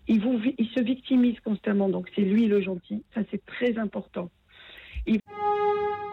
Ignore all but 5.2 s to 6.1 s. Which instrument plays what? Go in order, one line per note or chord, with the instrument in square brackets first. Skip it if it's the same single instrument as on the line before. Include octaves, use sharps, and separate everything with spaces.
[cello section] G#4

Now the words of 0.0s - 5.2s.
Il, vous, vi- il se victimise constamment. Donc, c'est lui le gentil. Ça, c'est très important. Il